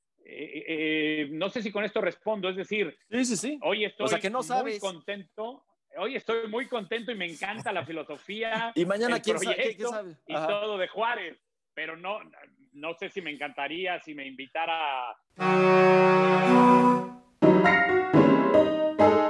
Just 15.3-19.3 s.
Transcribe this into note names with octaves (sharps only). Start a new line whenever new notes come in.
D#3 F#3
B3
E3 F#3 G3 D#4
F5 F6 A#6 C7 C#7
F#4
E3 G3 G#3 A#3 C4 C#4
D#4
G#3 D#4 G#4 A4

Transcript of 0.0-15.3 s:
eh, eh, no sé si con esto respondo, es decir, Sí, sí, sí. hoy estoy O sea, que no muy contento, hoy estoy muy contento y me encanta la filosofía Y mañana, el y todo de Juárez, pero no, no sé si me encantaría si me invitara